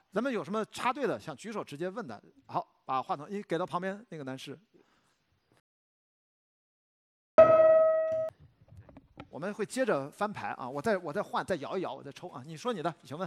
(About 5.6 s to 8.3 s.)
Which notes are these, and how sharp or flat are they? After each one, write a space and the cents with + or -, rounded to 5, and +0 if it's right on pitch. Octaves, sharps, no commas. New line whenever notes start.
D#5 +45